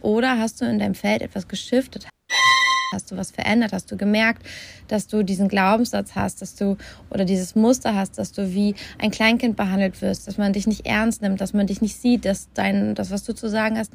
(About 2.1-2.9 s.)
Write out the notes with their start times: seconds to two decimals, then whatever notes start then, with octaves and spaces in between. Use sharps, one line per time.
2.29 C6 A#6 B6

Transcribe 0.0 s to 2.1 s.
Oder hast du in deinem Feld etwas geschiftet?